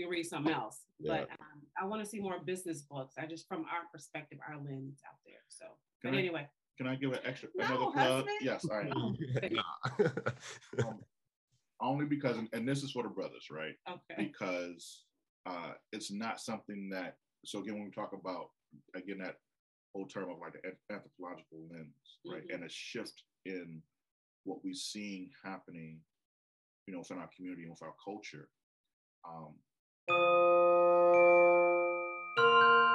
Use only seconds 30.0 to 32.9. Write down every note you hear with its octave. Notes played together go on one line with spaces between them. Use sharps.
F3 D#6 D#7
D7
A#3 C6 F6 F7
G6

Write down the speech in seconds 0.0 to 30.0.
can read something else. Yeah. But um, I want to see more business books. I just from our perspective, our lens out there. So, can but I, anyway. Can I give an extra no, another plug? Yes, I am. um, only because, and this is for the brothers, right? Okay. Because uh, it's not something that. So again, when we talk about again that old term of like the anthropological lens, right, mm-hmm. and a shift in what we're seeing happening, you know, within our community and with our culture. Um,